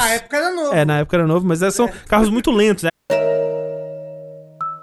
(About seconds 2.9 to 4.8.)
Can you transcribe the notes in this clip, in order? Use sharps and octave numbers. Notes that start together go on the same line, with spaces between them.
D#3 A#4 C#5 E5
E6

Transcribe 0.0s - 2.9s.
Na época era novo. É, na época era novo, mas são é. carros muito lentos, né?